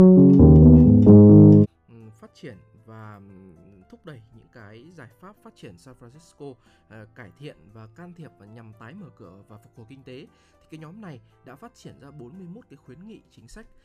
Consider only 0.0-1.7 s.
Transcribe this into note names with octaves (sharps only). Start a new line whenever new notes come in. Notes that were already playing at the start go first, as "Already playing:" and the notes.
Already playing: F#3
C#3
D#2
B3
G#2
G#2
D#3